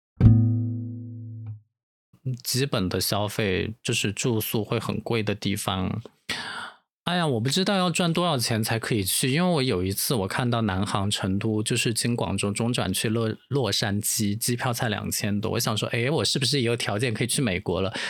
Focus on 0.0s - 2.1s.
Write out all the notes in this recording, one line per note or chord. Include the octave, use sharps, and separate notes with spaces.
A2 B3